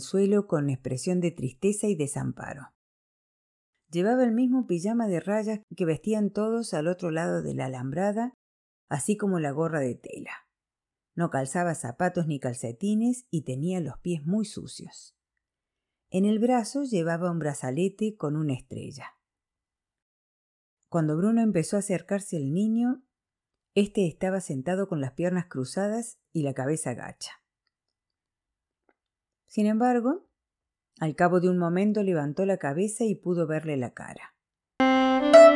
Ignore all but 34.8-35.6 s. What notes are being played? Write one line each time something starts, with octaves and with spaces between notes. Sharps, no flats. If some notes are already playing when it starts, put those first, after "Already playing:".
Already playing: C4
D4
E5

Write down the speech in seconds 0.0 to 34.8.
suelo con expresión de tristeza y desamparo. Llevaba el mismo pijama de rayas que vestían todos al otro lado de la alambrada, así como la gorra de tela. No calzaba zapatos ni calcetines y tenía los pies muy sucios. En el brazo llevaba un brazalete con una estrella. Cuando Bruno empezó a acercarse al niño, éste estaba sentado con las piernas cruzadas y la cabeza gacha. Sin embargo, al cabo de un momento levantó la cabeza y pudo verle la cara.